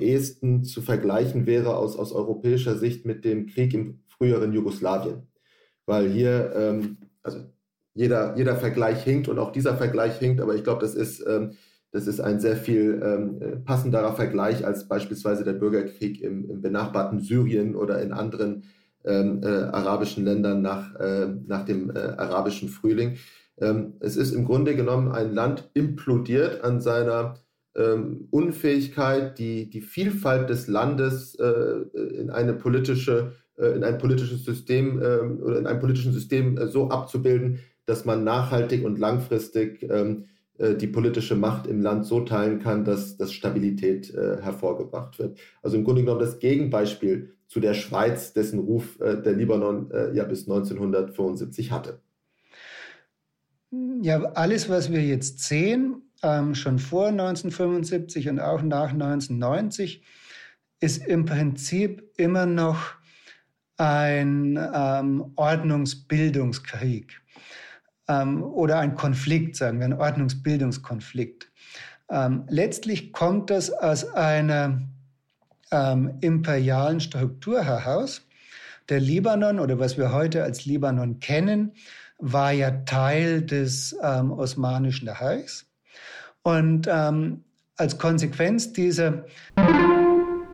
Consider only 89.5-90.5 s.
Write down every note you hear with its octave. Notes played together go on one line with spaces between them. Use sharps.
G3
F3
E4
D4
F4